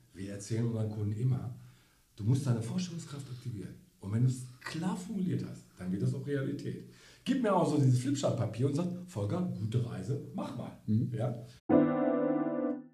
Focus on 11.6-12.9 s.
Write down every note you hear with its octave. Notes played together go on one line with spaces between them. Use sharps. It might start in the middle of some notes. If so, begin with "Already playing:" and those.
D#3 B3 C4 D4 E4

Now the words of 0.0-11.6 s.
wir erzählen unseren Kunden immer, du musst deine Vorstellungskraft aktivieren. Und wenn du es klar formuliert hast, dann wird das auch Realität. Gib mir auch so dieses Flipchart-Papier und sag, Volker, gute Reise, mach mal. Ja?